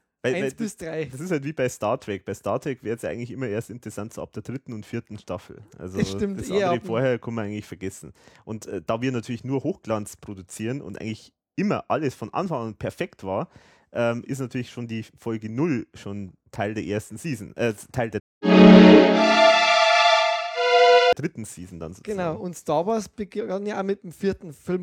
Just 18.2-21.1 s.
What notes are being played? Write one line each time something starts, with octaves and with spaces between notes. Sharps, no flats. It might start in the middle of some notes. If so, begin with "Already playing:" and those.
F#3 A3 C#4 D#4 G#4
E5 F5 A5 D6
B4 F5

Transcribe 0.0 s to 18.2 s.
Weil- 1 weil bis 3. Das ist halt wie bei Star Trek. Bei Star Trek wäre es ja eigentlich immer erst interessant so ab der dritten und vierten Staffel. Also Das stimmt, das eher andere vorher kann man eigentlich vergessen. Und äh, da wir natürlich nur Hochglanz produzieren und eigentlich immer alles von Anfang an perfekt war, ähm, ist natürlich schon die Folge 0 schon Teil der ersten Season, äh, Teil der